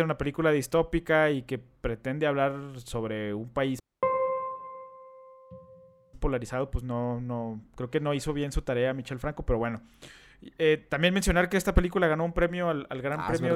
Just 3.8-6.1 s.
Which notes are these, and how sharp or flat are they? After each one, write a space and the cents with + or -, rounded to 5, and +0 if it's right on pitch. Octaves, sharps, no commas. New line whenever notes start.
C5 +0 C6 +0